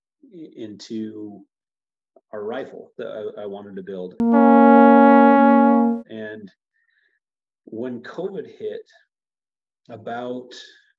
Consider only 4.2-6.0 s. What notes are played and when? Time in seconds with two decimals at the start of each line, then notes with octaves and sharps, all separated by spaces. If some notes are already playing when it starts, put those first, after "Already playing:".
Already playing: A#3
4.34 C#4
5.37 A#3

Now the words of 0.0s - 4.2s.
into our rifle that I, I wanted to build.